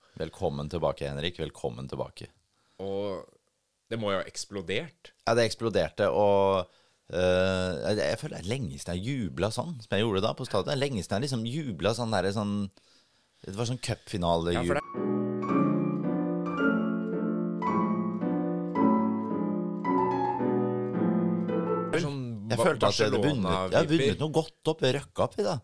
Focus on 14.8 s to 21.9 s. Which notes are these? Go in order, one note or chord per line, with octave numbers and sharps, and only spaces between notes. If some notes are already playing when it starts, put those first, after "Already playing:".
Already playing: C#6
B2 G#3 D4
C#6
D3 F3 G#3 C#4 D6
F3 B3 D4
D6
F3 A3 C#4 F6
F3 A3 D4
B5
A2 F3 G#3 C#6
F3 B3 D4
A2 F#3 A3 C#4 B5
F3 G#3 D4
B2 F#3 C#4 B5
A5
G#5
A5
B2 G#3 B3 D4
A2 F3 G#3 B3
A2 F3 A3 B4
A4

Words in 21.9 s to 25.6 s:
Ja, sånn jeg følte at jeg hadde vunnet, jeg hadde vunnet noe godt opp, røkka opp i, da.